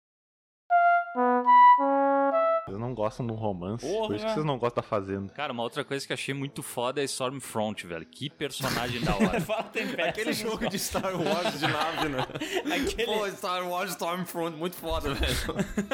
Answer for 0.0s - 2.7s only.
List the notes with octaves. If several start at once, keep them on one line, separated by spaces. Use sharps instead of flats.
F5
B3
B5
C#4
E5